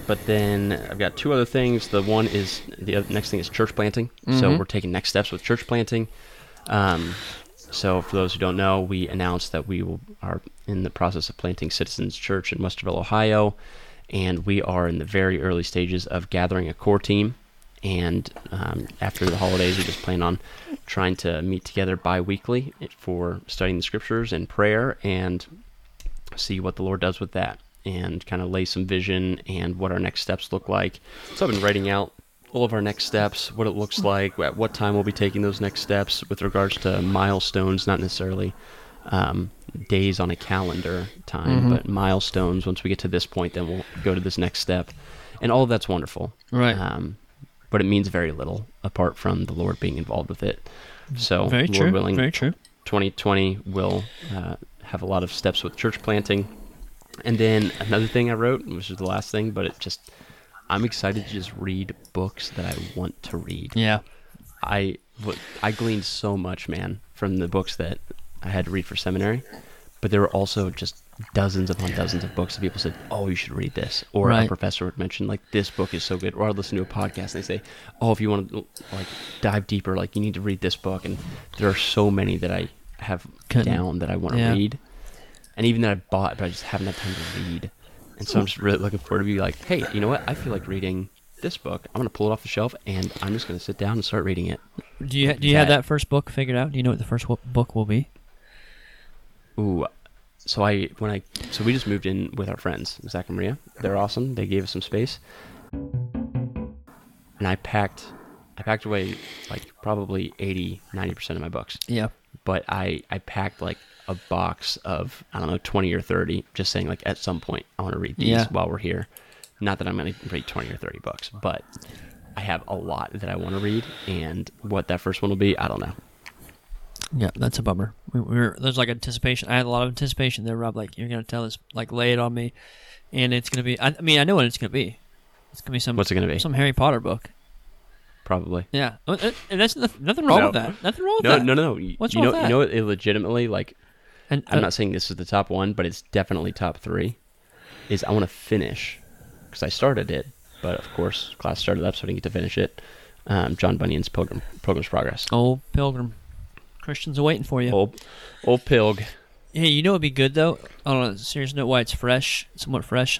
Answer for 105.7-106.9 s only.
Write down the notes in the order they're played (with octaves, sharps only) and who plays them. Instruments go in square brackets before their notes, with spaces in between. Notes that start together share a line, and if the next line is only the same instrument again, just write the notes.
[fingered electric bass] C#2 B3 C#4
B2
C#2 A#3 C4
B2 A#3 C4
C#2 A3 B3